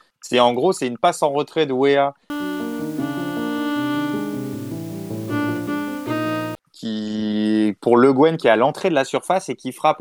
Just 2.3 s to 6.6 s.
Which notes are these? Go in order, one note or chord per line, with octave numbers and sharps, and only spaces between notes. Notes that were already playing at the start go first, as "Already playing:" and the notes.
Already playing: D4
F#3
A#3
D#3
C#3 D4
F3
A#3
D#4
C3
D#3
G#3
C3
A2
E3
G3
A2
A#2 D4
F3
G#3 D4
C4
A#2 D#4
F3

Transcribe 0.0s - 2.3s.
c'est en gros c'est une passe en retrait de Wea